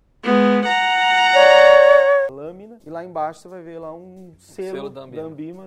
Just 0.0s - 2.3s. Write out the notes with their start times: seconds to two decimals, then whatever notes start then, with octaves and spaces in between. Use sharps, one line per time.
0.24 G#3 B3
0.66 F#5 A#5
1.34 C#5 D5